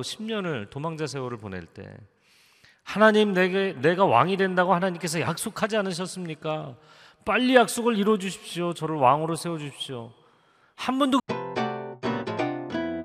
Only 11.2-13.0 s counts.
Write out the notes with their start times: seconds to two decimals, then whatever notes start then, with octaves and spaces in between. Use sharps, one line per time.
11.29 C3 F3 B4
11.56 C3 A3 F#4 G4 D5 F#5
12.03 D2 A#2 C#3 F#3 G3 B3
12.27 A2 F3 G#3
12.39 C3 D4 F4 D#5 F#5 G5
12.70 F2 B3 E4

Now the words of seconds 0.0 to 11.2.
10년을 도망자 세월을 보낼 때 하나님 내게 내가 왕이 된다고 하나님께서 약속하지 않으셨습니까? 빨리 약속을 이루어 주십시오. 저를 왕으로 세워 주십시오. 한 번도